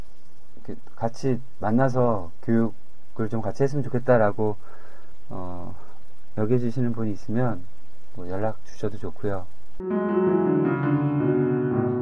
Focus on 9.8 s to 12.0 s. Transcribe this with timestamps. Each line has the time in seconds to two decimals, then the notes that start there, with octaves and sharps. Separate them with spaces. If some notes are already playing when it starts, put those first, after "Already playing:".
Already playing: F#3
9.90 G#3
10.09 F#3
10.27 E3
10.46 D3
10.65 C#3
10.83 D3
11.20 B2
11.71 A2
11.75 B2